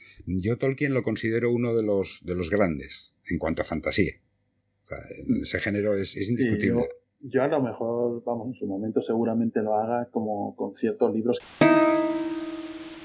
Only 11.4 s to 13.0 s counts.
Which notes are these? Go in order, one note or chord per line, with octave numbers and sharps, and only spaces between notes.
D#4 E4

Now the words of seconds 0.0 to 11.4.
yo Tolkien lo considero uno de los, de los grandes en cuanto a fantasía. O sea, ese género es, indiscutible. yo, a lo mejor, vamos, en su momento seguramente lo haga como con ciertos libros